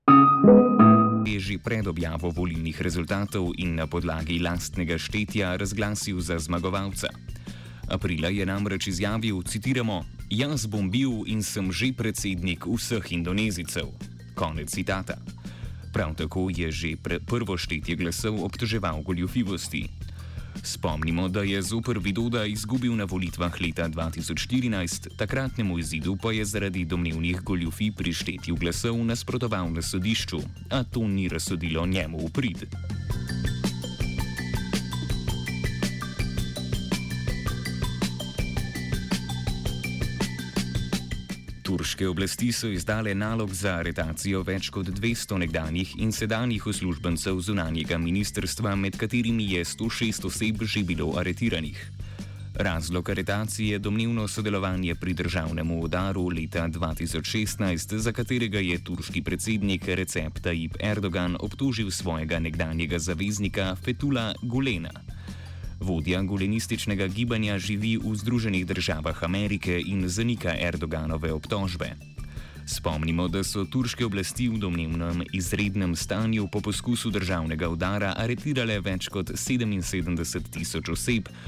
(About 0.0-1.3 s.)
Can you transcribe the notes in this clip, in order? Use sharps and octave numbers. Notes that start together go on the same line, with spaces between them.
C#3 D#6
G#3 B3
A2 D#6